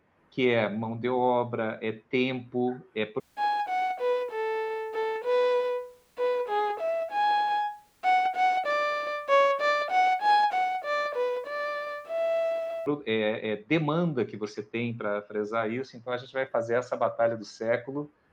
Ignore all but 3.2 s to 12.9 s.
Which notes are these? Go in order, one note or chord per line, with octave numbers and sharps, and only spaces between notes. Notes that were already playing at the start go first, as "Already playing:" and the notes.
G#5
F#5
B4
A4
A4
B4
B4
G#4
E5
G#5
F#5
F#5
D5
C#5
D5
F#5
G#5
F#5
D5
B4
D5
E5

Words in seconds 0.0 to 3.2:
que é mão de obra, é tempo, é,